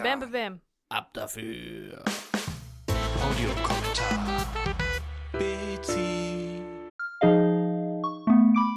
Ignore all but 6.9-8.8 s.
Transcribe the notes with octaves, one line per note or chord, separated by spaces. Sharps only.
F6
F3 D#4 G#4 D#5 F5
C#6
A3 B3
B5 D6 D7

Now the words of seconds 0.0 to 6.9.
Bam, bam, bam. Ab dafür. Audiokommentar. Bezi.